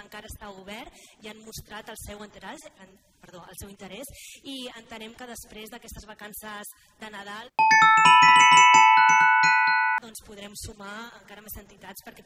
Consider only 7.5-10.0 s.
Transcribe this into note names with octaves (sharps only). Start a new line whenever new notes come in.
A5
A6 C#7
E6
E7
B5 D#7 F#7
B6 D#7
B5
F#7
C#7 E7
B5 F#7
C#7 E7
A5 C#7 E7
F#6
C#7 E7
F#6
F#6 B6 D#7
F#6